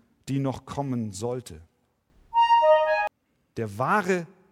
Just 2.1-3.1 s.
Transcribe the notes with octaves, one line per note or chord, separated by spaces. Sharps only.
A#5
D#5
G#5